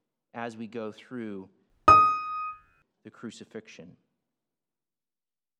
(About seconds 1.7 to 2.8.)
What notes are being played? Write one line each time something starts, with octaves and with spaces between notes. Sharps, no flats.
D#6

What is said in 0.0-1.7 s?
as we go through